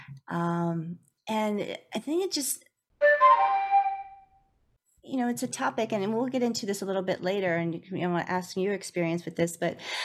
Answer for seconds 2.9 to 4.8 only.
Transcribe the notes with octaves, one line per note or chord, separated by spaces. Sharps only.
D5
C6
A#5
G5